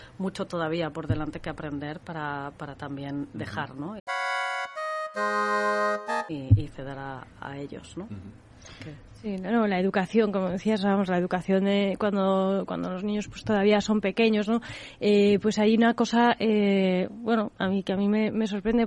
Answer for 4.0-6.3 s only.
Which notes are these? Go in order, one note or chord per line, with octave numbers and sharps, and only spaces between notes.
C#5 F5 F#5 B5
D#5
G#3 C5 D#5
A#3 D#5 G#5 A5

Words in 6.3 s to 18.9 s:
Y, y ceder a, a ellos, ¿no? Sí, no, no, la educación, como decías, vamos, la educación de cuando, cuando los niños pues todavía son pequeños, ¿no? Eh, pues hay una cosa, eh, bueno, a mí que a mí me, me sorprende